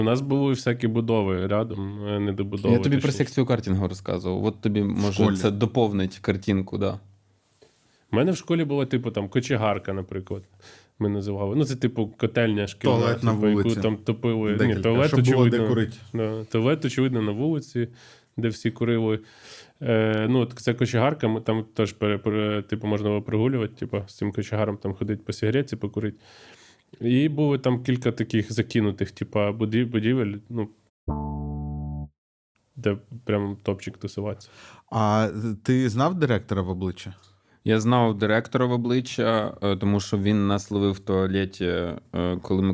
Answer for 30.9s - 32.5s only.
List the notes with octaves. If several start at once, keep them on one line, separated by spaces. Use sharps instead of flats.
D2 D3 A3